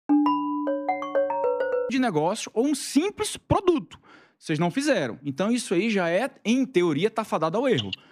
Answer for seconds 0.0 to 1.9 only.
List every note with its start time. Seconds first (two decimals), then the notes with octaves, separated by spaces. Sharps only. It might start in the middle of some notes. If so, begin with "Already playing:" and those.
0.09 D4
0.26 B5
0.67 C#5
0.89 F#5
1.02 C#6
1.15 C#5
1.30 A#5
1.44 B4
1.60 C5
1.72 B4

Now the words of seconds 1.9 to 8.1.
de negócio ou um simples produto. Vocês não fizeram. Então isso aí já é, em teoria, tá fadado ao erro.